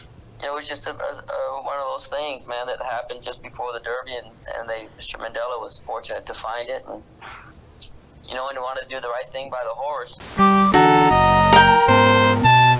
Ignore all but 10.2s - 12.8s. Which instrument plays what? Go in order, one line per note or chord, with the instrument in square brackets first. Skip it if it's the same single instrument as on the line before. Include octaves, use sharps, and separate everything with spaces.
[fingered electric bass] G3 [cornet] G4 [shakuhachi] D6
[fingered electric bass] D3 E3 D4 [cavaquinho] F#4 [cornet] A4 [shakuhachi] A#5
[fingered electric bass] F#1 [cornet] D#5
[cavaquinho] A#4 G5
[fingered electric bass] G#2 B3 C#4 [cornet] C5
[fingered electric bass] B2 [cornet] A5